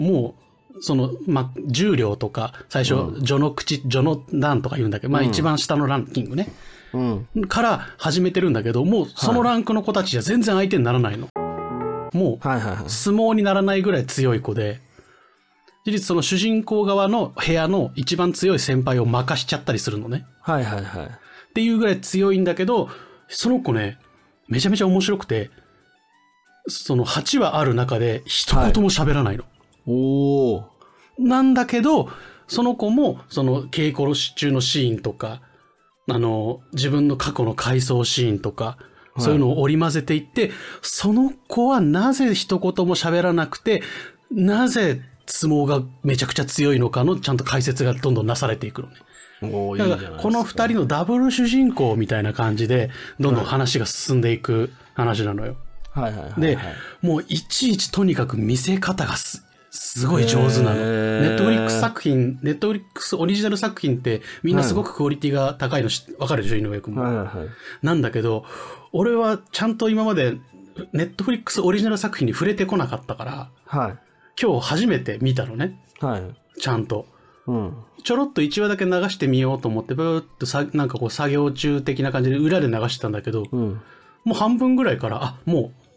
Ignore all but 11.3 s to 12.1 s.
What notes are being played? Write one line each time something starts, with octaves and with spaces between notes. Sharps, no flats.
E2 G#4
G#4
B2
A4